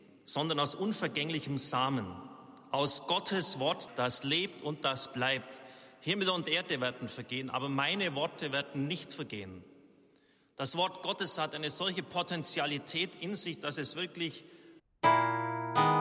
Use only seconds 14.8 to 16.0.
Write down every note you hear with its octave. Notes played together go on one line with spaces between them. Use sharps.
A#2 A#3 E4
D#3 G#3 B3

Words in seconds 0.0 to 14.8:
sondern aus unvergänglichem Samen, aus Gottes Wort, das lebt und das bleibt. Himmel und Erde werden vergehen, aber meine Worte werden nicht vergehen. Das Wort Gottes hat eine solche Potentialität in sich, dass es wirklich